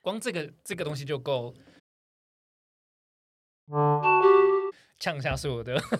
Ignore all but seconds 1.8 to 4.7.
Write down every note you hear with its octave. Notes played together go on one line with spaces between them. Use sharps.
D3
F#4 A5
G4